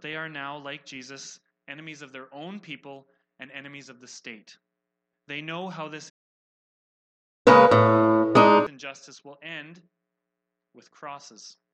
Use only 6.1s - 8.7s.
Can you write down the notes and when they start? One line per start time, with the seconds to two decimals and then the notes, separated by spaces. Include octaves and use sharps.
7.47 C#3 G#3 A#3 B4
7.71 A2
8.35 G#3 D4 D#4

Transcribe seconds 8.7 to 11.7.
injustice will end with crosses,